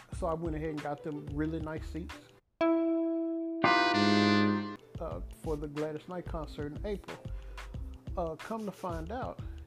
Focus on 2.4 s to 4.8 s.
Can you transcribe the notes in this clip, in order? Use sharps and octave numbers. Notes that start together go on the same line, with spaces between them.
E4
D#4 F4 G4 B4
G#2 D4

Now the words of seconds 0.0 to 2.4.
so I went ahead and got them really nice seats